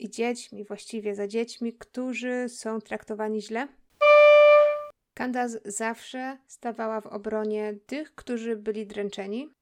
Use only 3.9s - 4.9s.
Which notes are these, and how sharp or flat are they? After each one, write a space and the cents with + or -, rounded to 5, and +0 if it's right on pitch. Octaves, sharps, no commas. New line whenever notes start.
D5 +15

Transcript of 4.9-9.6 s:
Candace zawsze stawała w obronie tych, którzy byli dręczeni.